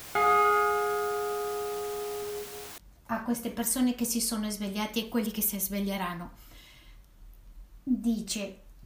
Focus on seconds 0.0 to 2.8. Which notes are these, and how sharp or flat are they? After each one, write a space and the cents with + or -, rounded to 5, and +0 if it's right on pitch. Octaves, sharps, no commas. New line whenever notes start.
G#4 +0 F5 +40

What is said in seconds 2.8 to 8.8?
a queste persone che si sono svegliati e quelli che si sveglieranno? Dice